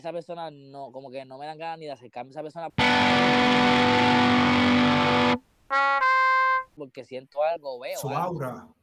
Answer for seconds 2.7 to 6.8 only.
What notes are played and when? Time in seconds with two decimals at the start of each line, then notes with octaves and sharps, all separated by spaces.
2.79 B3 D4
5.72 C#4
6.01 C5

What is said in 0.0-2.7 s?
esa persona no, como que no me dan ganas ni de acercarme a esa persona